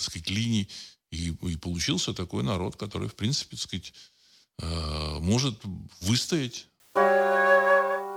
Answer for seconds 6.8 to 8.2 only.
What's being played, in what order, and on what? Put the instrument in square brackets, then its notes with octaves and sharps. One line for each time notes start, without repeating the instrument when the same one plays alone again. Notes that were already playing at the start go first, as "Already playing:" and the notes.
[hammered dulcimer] G3 F#4 F5 [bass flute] C#5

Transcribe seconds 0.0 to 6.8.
сказать, линий, и, и получился такой народ, который, в принципе, так сказать, э, может выстоять